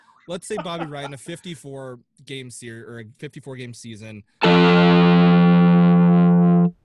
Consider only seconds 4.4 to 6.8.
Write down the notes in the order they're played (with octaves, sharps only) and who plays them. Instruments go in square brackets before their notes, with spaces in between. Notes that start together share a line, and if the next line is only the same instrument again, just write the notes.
[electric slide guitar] F3 A4 A5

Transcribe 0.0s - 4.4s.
let's say Bobby Ryan, a 54 game series or a 54 game season,